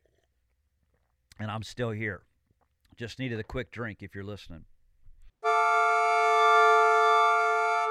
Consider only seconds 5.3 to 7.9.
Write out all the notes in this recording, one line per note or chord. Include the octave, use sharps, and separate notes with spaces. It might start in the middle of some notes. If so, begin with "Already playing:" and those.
A4 F5 D6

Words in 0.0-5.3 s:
And I'm still here. Just needed a quick drink if you're listening.